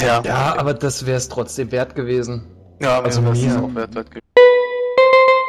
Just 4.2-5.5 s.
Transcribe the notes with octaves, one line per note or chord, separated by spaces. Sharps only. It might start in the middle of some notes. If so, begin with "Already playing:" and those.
B4
C5
C5
C5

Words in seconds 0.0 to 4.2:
Ja, Ja, okay. aber das wäre es trotzdem wert gewesen. Ja also das mir- ist auch wert, wert.